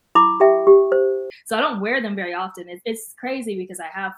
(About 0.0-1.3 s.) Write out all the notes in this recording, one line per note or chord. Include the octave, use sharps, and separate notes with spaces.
E4 B5 D6
G4 E5 G5
G4
C5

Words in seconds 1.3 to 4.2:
So i don't wear them very often it, it's crazy because i have